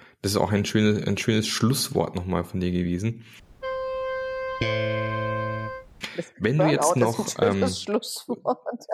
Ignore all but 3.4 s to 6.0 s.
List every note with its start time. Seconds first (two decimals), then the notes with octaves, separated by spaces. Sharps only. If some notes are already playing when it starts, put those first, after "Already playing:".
3.63 C5
4.61 A2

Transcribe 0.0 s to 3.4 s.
Das ist auch ein schönes, ein schönes Schlusswort nochmal von dir gewesen.